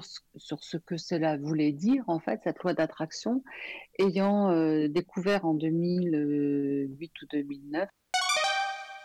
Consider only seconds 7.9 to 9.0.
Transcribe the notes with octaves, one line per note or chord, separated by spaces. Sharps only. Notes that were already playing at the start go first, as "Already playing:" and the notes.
F#5
C#6
D6
D#5
G5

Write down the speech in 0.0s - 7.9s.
ce que cela voulait dire, en fait, cette loi d'attraction, ayant euh, découvert en 2008 ou 2009,